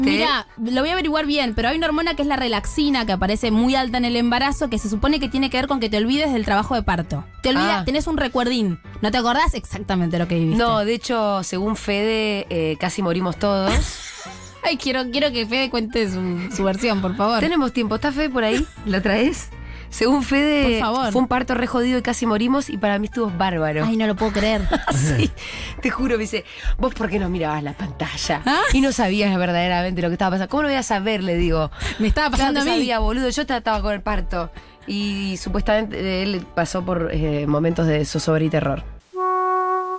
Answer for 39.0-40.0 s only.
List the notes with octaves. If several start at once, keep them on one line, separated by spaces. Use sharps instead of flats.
F#4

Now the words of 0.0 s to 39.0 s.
¿eh? Mira, lo voy a averiguar bien, pero hay una hormona que es la relaxina que aparece muy alta en el embarazo que se supone que tiene que ver con que te olvides del trabajo de parto. Te olvidas, Ah. tenés un recuerdín. ¿No te acordás exactamente lo que viviste? No, de hecho, según Fede, eh, casi morimos todos. Ay, quiero, quiero que Fede cuente su, su versión, por favor. Tenemos tiempo. ¿Está Fede por ahí? ¿La traes? Según Fede, Por favor. fue un parto re jodido y casi morimos y para mí estuvo bárbaro. Ay, no lo puedo creer. Sí, te juro, me dice, vos por qué no mirabas la pantalla ¿Ah? y no sabías verdaderamente lo que estaba pasando. ¿Cómo no voy a saber? Le digo. Me estaba Claro pasando que a mí. sabía, boludo. Yo estaba con el parto. Y supuestamente él pasó por eh, momentos de zozobra y terror.